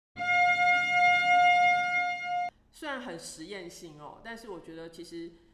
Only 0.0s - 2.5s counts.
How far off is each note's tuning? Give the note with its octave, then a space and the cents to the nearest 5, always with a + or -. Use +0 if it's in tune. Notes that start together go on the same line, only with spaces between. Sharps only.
F5 +35